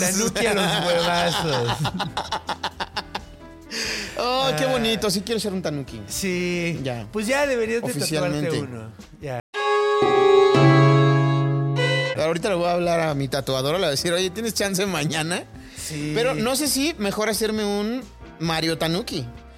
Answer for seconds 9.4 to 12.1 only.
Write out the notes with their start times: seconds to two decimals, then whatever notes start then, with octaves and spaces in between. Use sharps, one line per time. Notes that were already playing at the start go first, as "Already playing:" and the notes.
9.54 G#4 C#5
10.02 G4
10.54 C#3 E4
11.76 B4 C5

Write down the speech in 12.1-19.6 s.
Ahorita le voy a hablar a mi tatuadora, le voy a decir, oye, ¿tienes chance mañana? Sí. Pero no sé si mejor hacerme un Mario Tanuki.